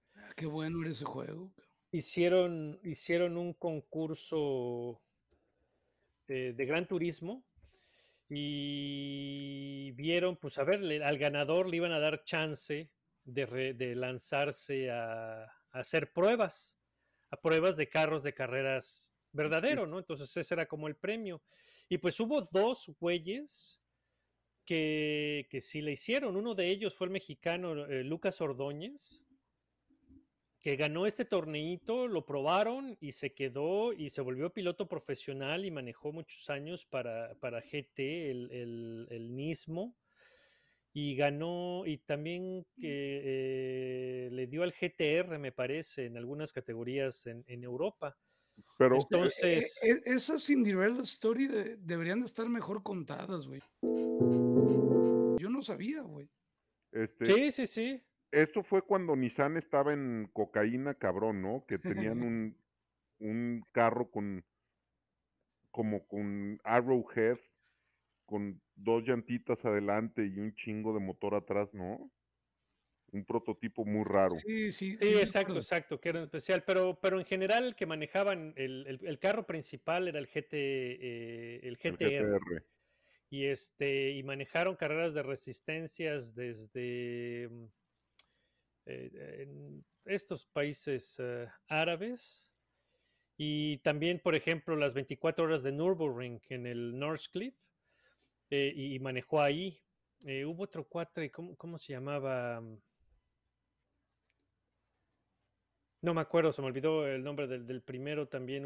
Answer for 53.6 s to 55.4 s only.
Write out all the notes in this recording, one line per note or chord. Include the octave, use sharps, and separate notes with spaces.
B3 E4 A4
B2 B3 F4 G#4
C3 G#3 B3 F4 A4
B3 F4 A4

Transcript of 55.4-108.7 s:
Yo no sabía, güey. este, sí, sí, sí. Esto fue cuando Nissan estaba en cocaína, cabrón, ¿no? Que tenían un, un carro con como con Arrowhead, con dos llantitas adelante y un chingo de motor atrás, ¿no? Un prototipo muy raro. Sí, sí. Sí, me exacto, exacto, que era especial, pero, pero en general el que manejaban, el, el- el carro principal era el GT, eh, el el GTR, GTR. y este, y manejaron carreras de resistencias desde mm, en estos países eh, árabes, y también, por ejemplo, las 24 horas de Nürburgring en el Northcliffe, eh, y, manejó ahí. Eh, hubo otro cuatre, ¿cómo, cómo se llamaba? No me acuerdo, se me olvidó el nombre del, del primero también.